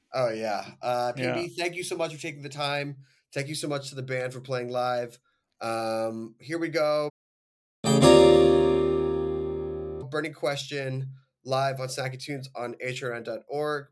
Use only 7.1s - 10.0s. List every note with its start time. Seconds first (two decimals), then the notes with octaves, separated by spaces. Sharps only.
7.84 A1 C#3 G5
8.01 D#2 C4 F4 C#5 D5 A#5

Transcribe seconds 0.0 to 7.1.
Oh yeah, uh, PB. Yeah. Thank you so much for taking the time. Thank you so much to the band for playing live. Um, here we go.